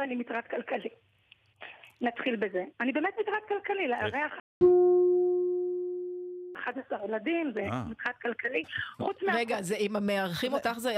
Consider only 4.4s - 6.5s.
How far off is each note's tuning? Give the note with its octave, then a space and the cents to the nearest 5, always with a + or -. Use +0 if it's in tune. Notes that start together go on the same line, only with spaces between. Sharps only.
F4 +45